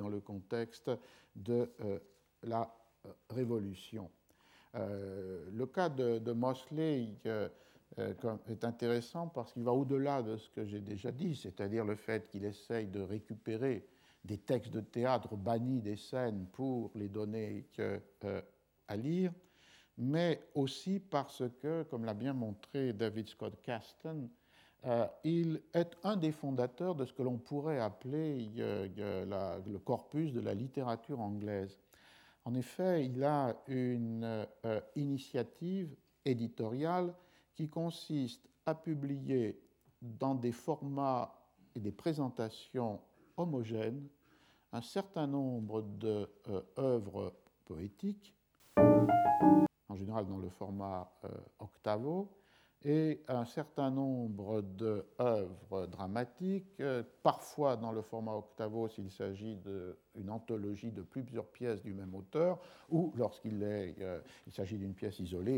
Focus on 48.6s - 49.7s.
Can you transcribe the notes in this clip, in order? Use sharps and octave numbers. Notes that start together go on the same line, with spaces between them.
B1 A#2 G#3 D4 D5
F5
G#5
G#2 D#3 F#3 D4 G#5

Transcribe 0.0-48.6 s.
dans le contexte de la Révolution. le cas de, Mosley est intéressant parce qu'il va au-delà de ce que j'ai déjà dit, c'est-à-dire le fait qu'il essaye de récupérer des textes de théâtre bannis des scènes pour les donner euh, à lire, mais aussi parce que, comme l'a bien montré David Scott Kasten, euh, il est un des fondateurs de ce que l'on pourrait appeler le corpus de la littérature anglaise. En effet, il a une initiative éditoriale qui consiste à publier dans des formats et des présentations homogènes un certain nombre d'œuvres euh, poétiques,